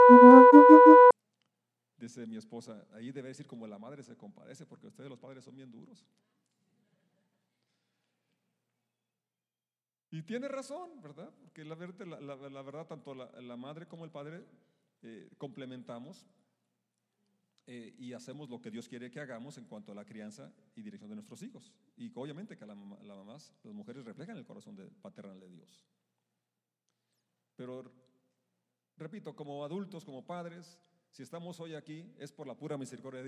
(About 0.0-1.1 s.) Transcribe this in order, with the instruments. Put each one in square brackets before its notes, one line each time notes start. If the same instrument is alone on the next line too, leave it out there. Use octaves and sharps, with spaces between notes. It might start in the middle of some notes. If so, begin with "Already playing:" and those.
Already playing: [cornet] B4
[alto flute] B3
B3
C4
[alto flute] D4 [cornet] B4
[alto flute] D#4
D#4